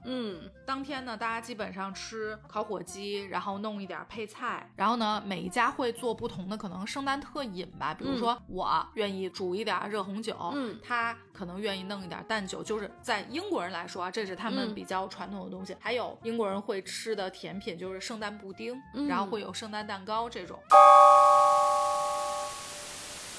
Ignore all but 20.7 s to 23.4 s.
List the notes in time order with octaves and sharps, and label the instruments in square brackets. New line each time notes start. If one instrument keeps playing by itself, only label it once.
[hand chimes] D5 G5 G#5 C#6 D#6